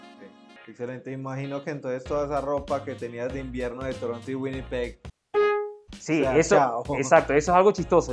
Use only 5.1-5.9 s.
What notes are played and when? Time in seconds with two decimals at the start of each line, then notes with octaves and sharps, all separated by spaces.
5.35 G#4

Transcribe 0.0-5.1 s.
Excelente, imagino que entonces toda esa ropa que tenías de invierno de Toronto y Winnipeg.